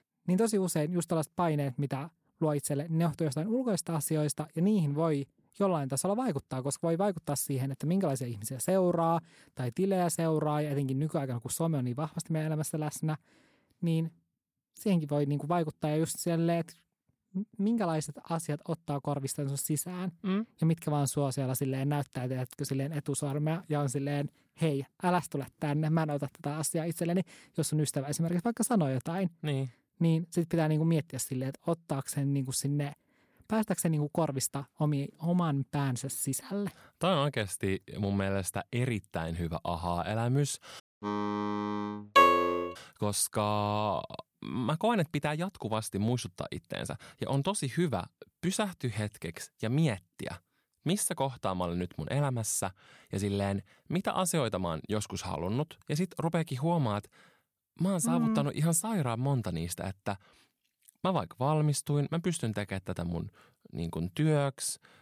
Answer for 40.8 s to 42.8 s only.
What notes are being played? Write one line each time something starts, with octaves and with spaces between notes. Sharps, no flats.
G#2
F2 C#5